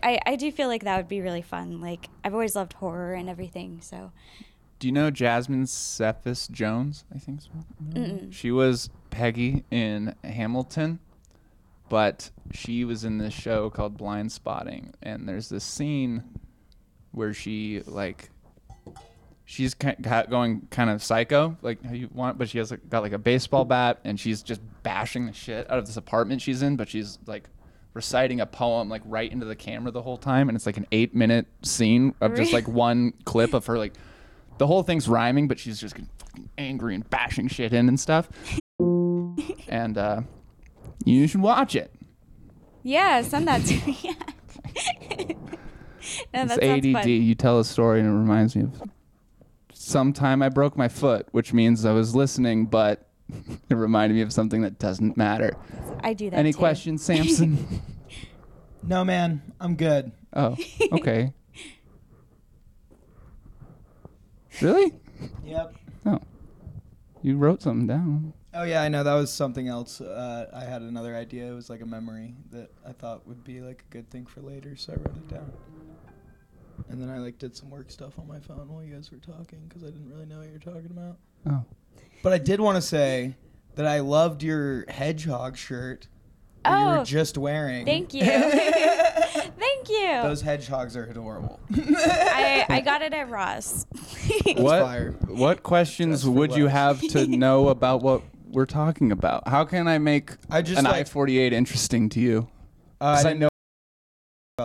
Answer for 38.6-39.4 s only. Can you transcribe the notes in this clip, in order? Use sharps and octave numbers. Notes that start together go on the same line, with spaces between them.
F3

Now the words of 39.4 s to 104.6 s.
and uh, you should watch it. Yeah, send that to me. Yeah. no, It's that sounds ADD. fun. You tell a story and it reminds me of sometime I broke my foot, which means I was listening, but it reminded me of something that doesn't matter. I do that Any too. questions, Samson? No, man, I'm good. oh, okay. Really? Yep. Oh, you wrote something down. Oh yeah, I know that was something else. Uh, I had another idea. It was like a memory that I thought would be like a good thing for later, so I wrote it down. And then I like did some work stuff on my phone while you guys were talking because I didn't really know what you were talking about. Oh, But I did want to say that I loved your hedgehog shirt that you Oh, were just wearing. Thank you. Thank you. Those hedgehogs are adorable. I, I got it at Ross. what? fire. What questions Just for would you Wes. have to know about what we're talking about? How can I make I just an like- I forty eight interesting to you? Uh, I 'Cause I didn't know know